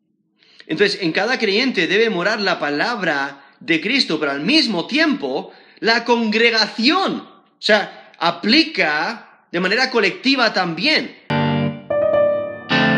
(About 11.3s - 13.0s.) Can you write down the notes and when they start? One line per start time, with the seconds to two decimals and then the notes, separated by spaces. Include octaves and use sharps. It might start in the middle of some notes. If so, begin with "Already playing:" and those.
Already playing: G2 D3 G3 A#3 D4
11.90 D5
12.02 D#5
12.13 D5
12.70 F2 D3 F3 A3 C4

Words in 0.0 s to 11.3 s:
Entonces, en cada creyente debe morar la palabra de Cristo, pero al mismo tiempo la congregación, o sea, aplica de manera colectiva también.